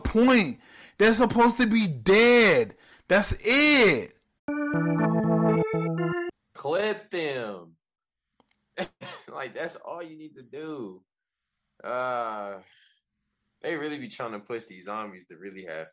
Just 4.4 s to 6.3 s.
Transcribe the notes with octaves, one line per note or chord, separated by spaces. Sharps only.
D4
E3
A3
E3
A4
E3
F4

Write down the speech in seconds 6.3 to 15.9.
Clip them. like that's all you need to do. Uh they really be trying to push these zombies to really have